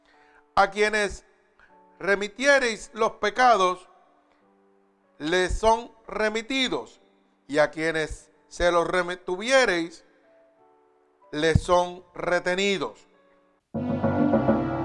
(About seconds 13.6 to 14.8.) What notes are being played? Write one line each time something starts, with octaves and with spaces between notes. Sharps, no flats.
G1 B3
G1
G1 D4
G1
C2 E4
C2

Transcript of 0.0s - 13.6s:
A quienes remitiereis los pecados, les son remitidos. Y a quienes se los retuviereis, les son retenidos.